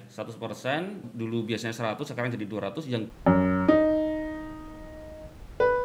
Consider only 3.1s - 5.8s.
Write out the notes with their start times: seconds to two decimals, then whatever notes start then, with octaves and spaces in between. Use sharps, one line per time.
3.26 F#2
3.68 D#4
5.60 B4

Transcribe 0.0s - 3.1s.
100 dulu biasanya 100 sekarang jadi 200 yang